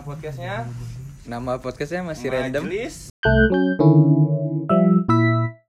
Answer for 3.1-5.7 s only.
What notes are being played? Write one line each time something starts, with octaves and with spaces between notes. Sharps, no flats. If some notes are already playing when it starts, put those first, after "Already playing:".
C2 A3 F#6 G6
F#3 C#4 G6
D3 D#3 C#4 E4
F3 G3 E5
A#2 E4 E5 B6